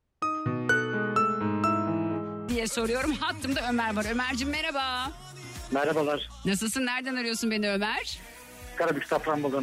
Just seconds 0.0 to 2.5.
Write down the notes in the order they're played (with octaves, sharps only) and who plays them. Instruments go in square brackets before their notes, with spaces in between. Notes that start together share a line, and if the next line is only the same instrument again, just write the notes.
[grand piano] D#4 [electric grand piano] D#6
[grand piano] B2
[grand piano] A4 [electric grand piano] F#6
[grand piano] G#3
[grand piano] A3 [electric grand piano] E6
[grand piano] G#2
[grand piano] E4 [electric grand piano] E6
[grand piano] E3
G#3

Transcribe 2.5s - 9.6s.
diye soruyorum. Hattımda Ömer var. Ömerciğim merhaba. Merhabalar. Nasılsın? Nereden arıyorsun beni Ömer? Karabük Safranbolu'dan